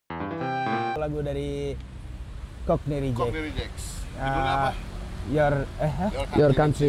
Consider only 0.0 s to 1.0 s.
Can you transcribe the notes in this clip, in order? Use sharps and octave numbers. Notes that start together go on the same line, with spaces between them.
E2
G2
E3
C3 G5
A2
A#2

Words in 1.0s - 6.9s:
lagu dari Cockney Kok Reject. dari Jax. Ah, Judulnya apa? Your, eh? Your Country